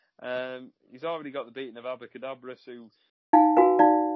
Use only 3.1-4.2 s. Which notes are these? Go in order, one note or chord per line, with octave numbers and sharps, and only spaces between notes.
D#4 F5 G#5
F#4 B4 F5 G#5
D#4 D5 F5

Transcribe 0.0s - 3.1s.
Um, he's already got the beating of Abracadabra, who